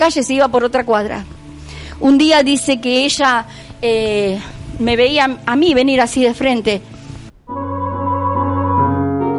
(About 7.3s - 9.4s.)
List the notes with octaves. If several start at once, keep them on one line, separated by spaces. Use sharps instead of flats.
F#2 B4
C#5
B4
C#5
B4
C#5
F#2 B4
C#5
B4
C#5
B4
C#5
F#2 B4
C#5
B4
C#5
B4
C#3
F#3 A#4